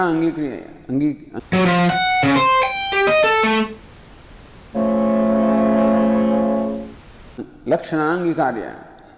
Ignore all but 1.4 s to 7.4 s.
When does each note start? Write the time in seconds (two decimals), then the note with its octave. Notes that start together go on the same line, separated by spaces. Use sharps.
1.53 F#3
1.66 F3
1.90 F#5
2.23 C#3
2.36 C5
2.63 G5
2.93 G4
3.07 D#5
3.24 A4
3.43 A3
4.75 C#3 F3 A3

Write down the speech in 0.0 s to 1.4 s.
अंगीक्रिय, अंगी